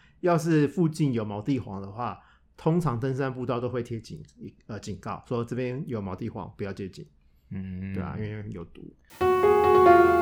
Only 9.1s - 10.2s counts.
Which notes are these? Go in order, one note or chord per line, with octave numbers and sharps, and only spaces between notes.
F#4
G#4
F#4
F#4
F4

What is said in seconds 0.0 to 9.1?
要是附近有毛地黄的话，通常登山步道都会贴警呃警告，说这边有毛地黄，不要接近，嗯，对啊，因为有毒。